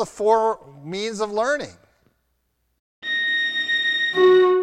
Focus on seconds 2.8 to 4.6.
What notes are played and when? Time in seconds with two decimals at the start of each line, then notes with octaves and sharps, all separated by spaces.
3.04 A#6
4.15 F#4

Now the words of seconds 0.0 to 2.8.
four means of learning.